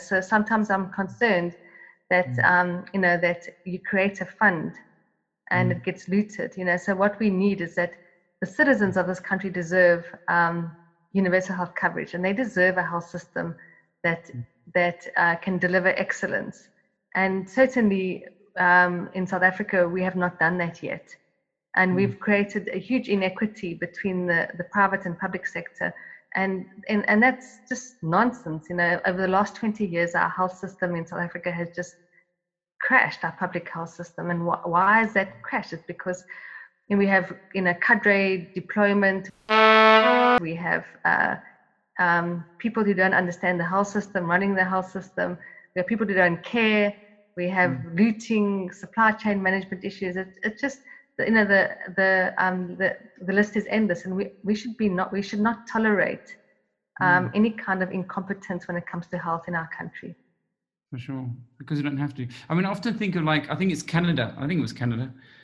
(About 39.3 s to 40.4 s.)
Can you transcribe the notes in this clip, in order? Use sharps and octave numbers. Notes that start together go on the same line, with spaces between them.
A3
B3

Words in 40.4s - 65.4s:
We have uh, um, people who don't understand the health system running the health system. We have people who don't care. We have mm. looting supply chain management issues. It, it's just you know the the um the, the list is endless. And we, we should be not we should not tolerate um, mm. any kind of incompetence when it comes to health in our country. For sure, because you don't have to. I mean, I often think of like, I think it's Canada. I think it was Canada.